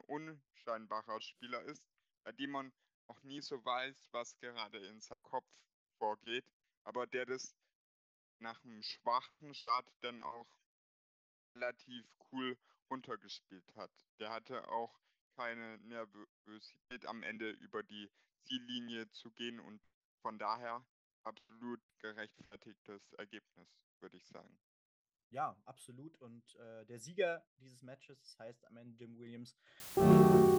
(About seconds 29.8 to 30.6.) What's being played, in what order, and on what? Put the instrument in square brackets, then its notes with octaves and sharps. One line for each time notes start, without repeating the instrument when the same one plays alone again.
[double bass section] F#2 D#3 F#3 A3 [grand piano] G4
[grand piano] F#4
G4
F#4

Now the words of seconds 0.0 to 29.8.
unscheinbarer Spieler ist, bei dem man auch nie so weiß, was gerade in seinem Kopf vorgeht, aber der das nach einem schwachen Start dann auch relativ cool runtergespielt hat. Der hatte auch keine Nervosität am Ende über die Ziellinie zu gehen und von daher absolut gerechtfertigtes Ergebnis, würde ich sagen. Ja, absolut. Und äh, der Sieger dieses Matches, das heißt am Ende Jim Williams,